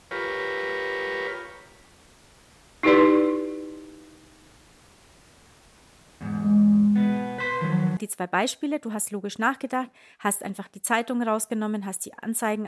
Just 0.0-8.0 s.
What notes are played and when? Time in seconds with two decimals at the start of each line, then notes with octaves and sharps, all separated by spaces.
0.11 F4 G4 A#4 B4 C#5
2.83 D#4 E4 G4 B4 D5 C6
6.21 E2 G#2
6.44 G#3
6.96 B2 B3
7.38 B4 C6 B6
7.61 D#3 F3 F#3